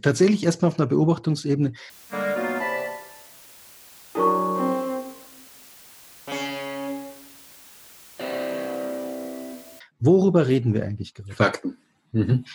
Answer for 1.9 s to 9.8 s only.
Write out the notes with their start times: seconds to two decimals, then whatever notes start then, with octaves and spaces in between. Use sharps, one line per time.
2.12 D3 G3 G#3 A#3
2.35 B2 F#3 A#3 B3 D#4 F4
2.60 C3 E3 D5 A5 B5
4.15 F#3 D4 E4 G#4 A#4 C#6
4.56 C4
6.27 C#3 C#4
8.19 C4 E4 G4 B4 C5 D5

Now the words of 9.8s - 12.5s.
Worüber reden wir eigentlich gerade? Fakten. Mhm.